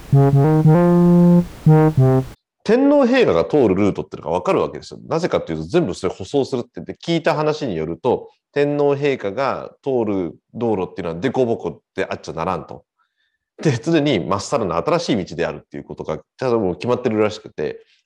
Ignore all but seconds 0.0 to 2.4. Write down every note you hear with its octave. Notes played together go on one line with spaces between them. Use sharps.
C#3
C#3
D#3
D#3
F3
D#3
C3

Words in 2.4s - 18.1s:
天皇陛下が通るルートっていうのがわかるわけですよ。なぜかっていうと全部それ舗装するって言って聞いた話によると、天皇陛下が通る道路っていうのはデコボコであっちゃならんと。で、常にまっさらな新しい道であるっていうことが、ちゃんともう決まってるらしくて、